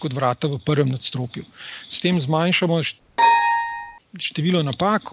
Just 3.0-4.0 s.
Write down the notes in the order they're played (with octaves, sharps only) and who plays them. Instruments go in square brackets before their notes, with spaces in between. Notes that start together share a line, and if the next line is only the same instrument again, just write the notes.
[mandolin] G#5 A#5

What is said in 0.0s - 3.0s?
kot vrata v prvem nadstropju. S tem zmanjšamo